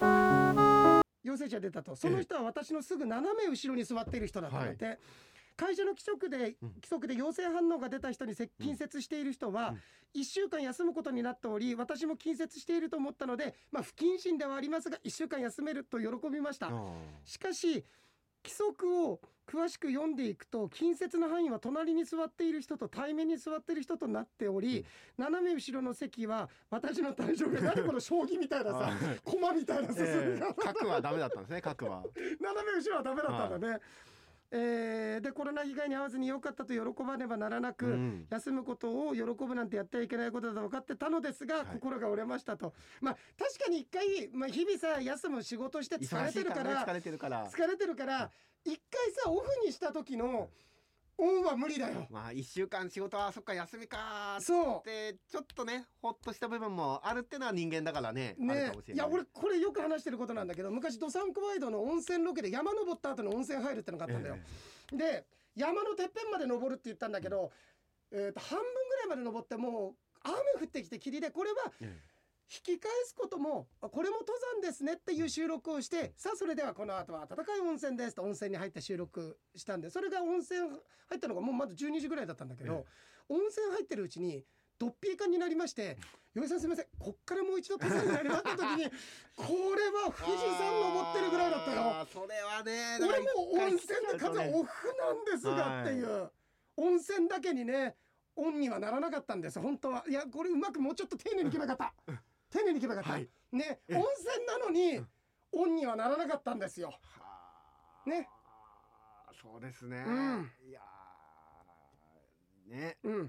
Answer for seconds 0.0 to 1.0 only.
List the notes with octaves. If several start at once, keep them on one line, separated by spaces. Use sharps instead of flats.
G#3 F#4
C#3
C#3 G#4
E4